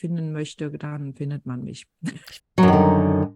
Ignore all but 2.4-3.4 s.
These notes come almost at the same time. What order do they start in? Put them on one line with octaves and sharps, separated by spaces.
F#3 F#2 D#3 D3